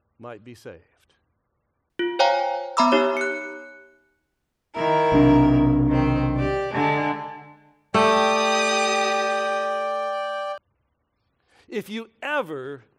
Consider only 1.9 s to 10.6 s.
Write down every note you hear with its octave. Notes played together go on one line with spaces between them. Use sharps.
F4
C5 C#5 F5 G5 G#5 A#5
B3 E5 A#5 B5 D6 E6
D#4 G4 C#5
F#6 C#7
D#3 E4 A#4
B1 C3 D4
D#3 C4
G4 D5
D3 G#3 D4
A3 G4 D5 G5 D#6